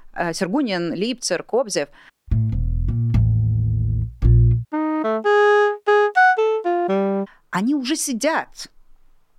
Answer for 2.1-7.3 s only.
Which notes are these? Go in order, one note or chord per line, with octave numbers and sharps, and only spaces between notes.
A2
E1
A#2
A1 D#2
A#1 F4
D#4
A3
G#4
G#4
F#5
A4
F4
G3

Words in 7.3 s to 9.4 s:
они уже сидят.